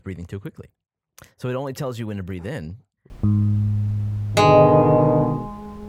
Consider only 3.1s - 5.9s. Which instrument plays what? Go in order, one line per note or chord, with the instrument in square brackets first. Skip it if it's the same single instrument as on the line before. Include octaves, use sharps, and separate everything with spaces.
[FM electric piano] G#2
[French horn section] B2 D3 D#3 [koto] G#3